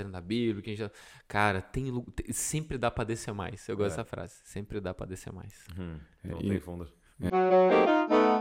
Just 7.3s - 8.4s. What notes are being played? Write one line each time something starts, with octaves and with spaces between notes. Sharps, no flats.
F#3
F#3
F#3 A3 A#3 C4 D#4 G4
D#4 F4
A3 B3 D#4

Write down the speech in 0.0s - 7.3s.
lendo a Bíblia, porque a gente tá. Cara, tem, sempre dá pra descer mais. Eu gosto É. dessa frase. Sempre dá pra descer mais. Hum, não E- tem fundo. É,